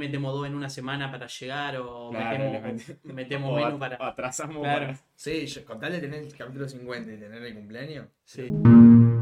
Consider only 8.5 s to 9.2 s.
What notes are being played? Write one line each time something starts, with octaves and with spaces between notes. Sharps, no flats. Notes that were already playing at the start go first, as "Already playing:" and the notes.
Already playing: D#3 G#3
A#2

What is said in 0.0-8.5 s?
metemos dos en una semana para llegar o Claro, metemos, met- metemos o menos para. o atrasamos Claro. para- Sí, yo- con tal de tener el capítulo 50 y tener el cumpleaños. Sí, ¿pero